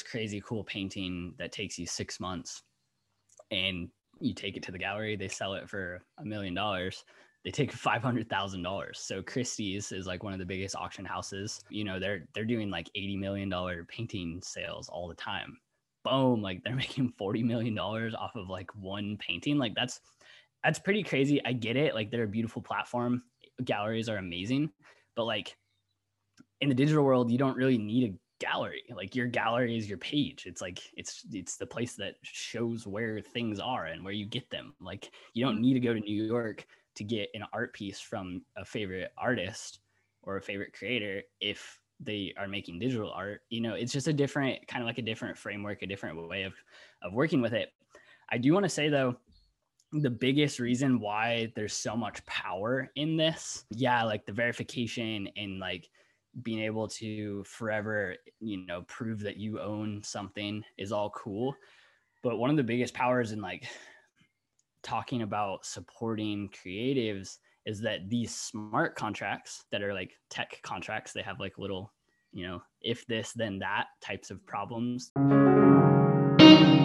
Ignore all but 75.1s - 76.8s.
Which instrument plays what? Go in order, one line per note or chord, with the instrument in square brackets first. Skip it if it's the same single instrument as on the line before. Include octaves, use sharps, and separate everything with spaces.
[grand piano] C#3
G#3 C#4
C#4 F#4
G#3
C#3 F#3
D#3
C#3 F#3
[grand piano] F#3 [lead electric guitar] D#4
[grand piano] D#3
C#3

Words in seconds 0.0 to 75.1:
crazy cool painting that takes you six months, and you take it to the gallery. They sell it for a million dollars. They take five hundred thousand dollars. So Christie's is like one of the biggest auction houses. You know, they're they're doing like eighty million dollar painting sales all the time. Boom! Like they're making forty million dollars off of like one painting. Like that's that's pretty crazy. I get it. Like they're a beautiful platform. Galleries are amazing, but like in the digital world, you don't really need a gallery. Like your gallery is your page. It's like it's it's the place that shows where things are and where you get them. Like you don't need to go to New York to get an art piece from a favorite artist or a favorite creator if they are making digital art. You know, it's just a different kind of like a different framework, a different way of of working with it. I do want to say though, the biggest reason why there's so much power in this yeah like the verification and like being able to forever you know prove that you own something is all cool. But one of the biggest powers in like talking about supporting creatives is that these smart contracts that are like tech contracts they have like little you know if this then that types of problems